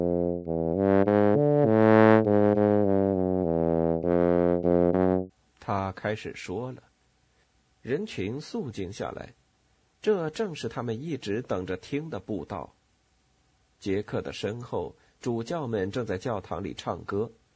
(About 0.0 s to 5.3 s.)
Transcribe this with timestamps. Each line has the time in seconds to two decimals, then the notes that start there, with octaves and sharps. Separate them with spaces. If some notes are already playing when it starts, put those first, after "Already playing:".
Already playing: F2
0.46 E2
0.76 G2
1.06 G#2
1.36 D3
1.66 A2
2.25 G#2
2.56 G#2
2.85 G2
3.15 F#2
3.44 E2
4.03 F2
4.63 F2
4.93 F#2